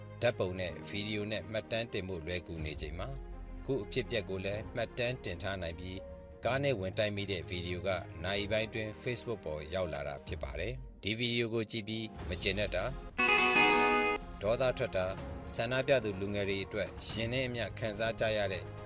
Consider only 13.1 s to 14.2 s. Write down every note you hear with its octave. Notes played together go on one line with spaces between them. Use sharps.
B3 F#4
G#4
B3 F#4
B3 D#4 G#4
B3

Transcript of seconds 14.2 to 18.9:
ဒေါသထွက်တာဆန္ဒပြသူလူငယ်တွေအတွက်ရင်ထဲအမျှခံစားကြရတဲ့